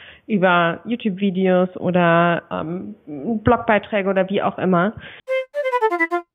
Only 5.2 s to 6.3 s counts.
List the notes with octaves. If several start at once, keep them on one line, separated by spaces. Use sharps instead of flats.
C5
D5
C5
B4
A4
F4
E4
F4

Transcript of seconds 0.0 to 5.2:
über YouTube-Videos oder ähm, Blogbeiträge oder wie auch immer.